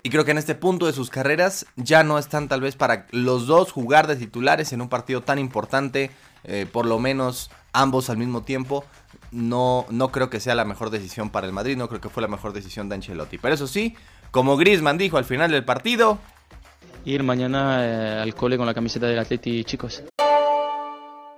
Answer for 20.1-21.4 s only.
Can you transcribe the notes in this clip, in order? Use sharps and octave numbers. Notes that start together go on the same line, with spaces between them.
D4 A4 D5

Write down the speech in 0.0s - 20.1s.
Y creo que en este punto de sus carreras ya no están tal vez para los dos jugar de titulares en un partido tan importante, eh, por lo menos ambos al mismo tiempo no, no creo que sea la mejor decisión para el Madrid, no creo que fue la mejor decisión de Ancelotti. Pero eso sí, como Griezmann dijo al final del partido... Ir mañana eh, al cole con la camiseta del Atleti, chicos.